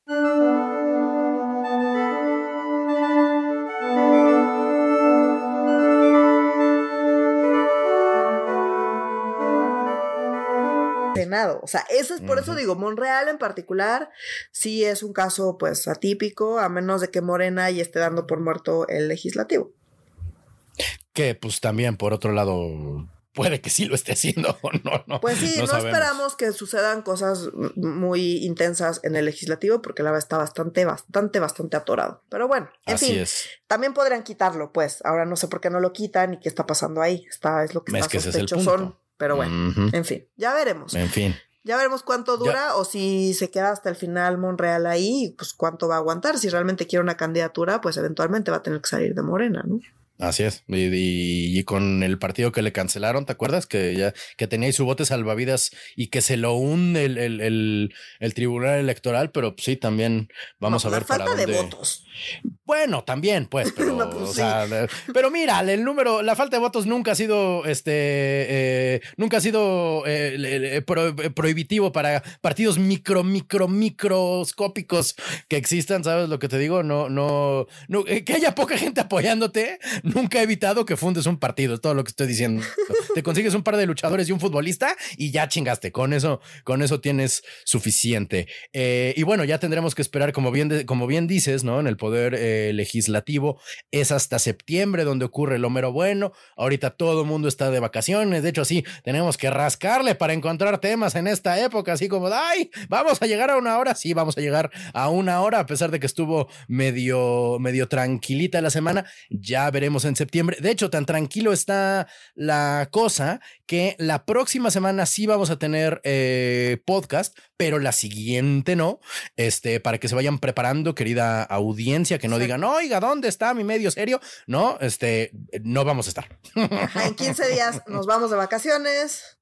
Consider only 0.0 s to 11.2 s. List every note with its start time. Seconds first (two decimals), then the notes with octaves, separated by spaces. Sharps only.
0.09 D4 F#6
0.24 D4 E6
0.40 B3
0.55 A4
0.70 D4
0.87 B3
1.01 D4
1.17 B3
1.32 B3
1.48 B3
1.64 B3 A5
1.79 B3 A5
1.94 A4 B5
2.10 D4
2.26 A4
2.41 D4
2.57 D4
2.72 D4
2.88 D4 A5
2.94 B5
3.02 D4 A5
3.09 B5
3.16 D4 A5
3.34 D4
3.49 A4
3.65 A4 F#5
3.81 B3 A5
3.95 D4 B5
4.12 A4 D6
4.27 B3 E6
4.43 A4
4.58 D4
4.74 A4
4.89 D4
5.05 B3
5.20 B3
5.35 B3
5.51 D4
5.67 D4 F#6
5.79 E6
5.82 A4
5.90 E6
5.98 D4 D6
6.13 A4 B5
6.29 D4
6.44 D4
6.59 A4 A5
6.75 A4
6.91 D4
7.06 A4
7.21 D4
7.37 A4
7.43 B4
7.53 A4 D5
7.68 A4
7.84 F#4
7.99 A4
8.14 A3
8.30 A3
8.46 F#4 B4
8.61 A4
8.77 A3
8.92 A3
9.08 A3
9.24 A3
9.39 D4 B4
9.54 B3
9.70 B3
9.85 A4 D5
10.01 A4
10.16 B3
10.32 A4 B4
10.48 B3
10.63 D4
10.79 A4
10.94 B3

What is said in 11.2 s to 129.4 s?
Senado. O sea, eso es por eso digo, Monreal en particular sí es un caso pues atípico a menos de que Morena ya esté dando por muerto el legislativo. Que pues también por otro lado puede que sí lo esté haciendo o no, no. Pues sí, no, esperamos que sucedan cosas muy intensas en el legislativo porque la verdad está bastante, bastante, bastante atorado. Pero bueno, en Así fin, es. también podrían quitarlo, pues. Ahora no sé por qué no lo quitan y qué está pasando ahí. Está, es lo que Es está es sospechosón. punto. Pero bueno, en fin, ya veremos. En fin. Ya veremos cuánto dura o si se queda hasta el final Monreal ahí, pues cuánto va a aguantar. Si realmente quiere una candidatura, pues eventualmente va a tener que salir de Morena, ¿no? Así es. Y, y- y con el partido que le cancelaron, ¿te acuerdas? Que ya que tenía ahí su bote salvavidas y que se lo hunde el, el, el, el tribunal electoral, pero pues, sí, también vamos No, a la ver para falta de dónde. votos. Bueno, también, pues, pero, No, pues, o sí. sea, le- pero mira, el número, la falta de votos nunca ha sido, este, eh, nunca ha sido eh, pro- eh, prohibitivo para partidos micro, micro, microscópicos que existan, ¿sabes lo que te digo? No, no, no, eh, que haya poca gente apoyándote, nunca ha evitado que fundes un partido, es todo lo que estoy diciendo. Te consigues un par de luchadores y un futbolista y ya chingaste, con eso, con eso tienes suficiente. Eh, y bueno, ya tendremos que esperar, como bien, como bien dices, ¿no? En el poder eh, legislativo es hasta septiembre donde ocurre lo mero bueno. Ahorita todo el mundo está de vacaciones. De hecho, sí, tenemos que rascarle para encontrar temas en esta época, así como, ay, vamos a llegar a una hora. Sí, vamos a llegar a una hora, a pesar de que estuvo medio, medio tranquilita la semana. Ya veremos en septiembre. De hecho, tan tranquilo está la cosa que la próxima semana sí vamos a tener eh, podcast, pero la siguiente no. Este, para que se vayan preparando, querida audiencia, que no digan, oiga, ¿dónde está mi medio serio? No, este, no vamos a estar. en 15 días nos vamos de vacaciones.